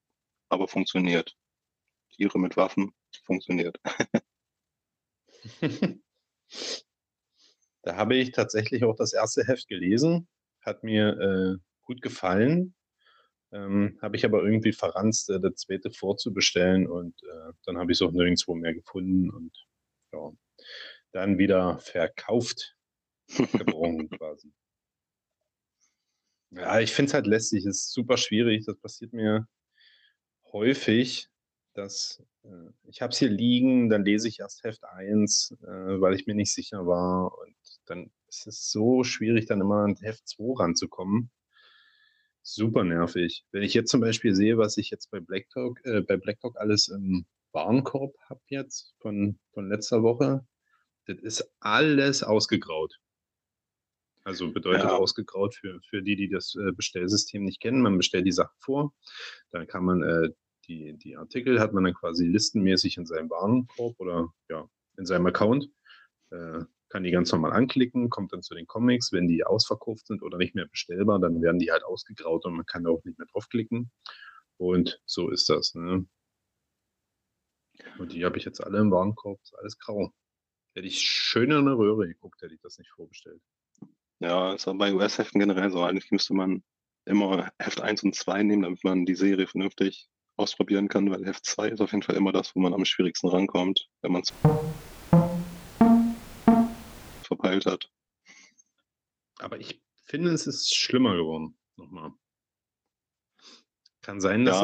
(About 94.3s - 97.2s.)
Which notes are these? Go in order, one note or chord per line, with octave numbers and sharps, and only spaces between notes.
D#3
F3
A#3
A#3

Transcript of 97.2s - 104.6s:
verpeilt hat. Aber ich finde, es ist schlimmer geworden. Nochmal. Kann sein, dass Ja.